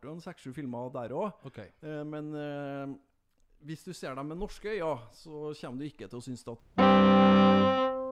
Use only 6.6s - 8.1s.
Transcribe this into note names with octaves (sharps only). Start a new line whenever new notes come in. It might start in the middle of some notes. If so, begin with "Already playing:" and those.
G2 G3 C4 G4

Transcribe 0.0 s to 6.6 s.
jo en seks-sju filmer der òg. OK. Men eh, hvis du ser dem med norske øyne, så kommer du ikke til å synes at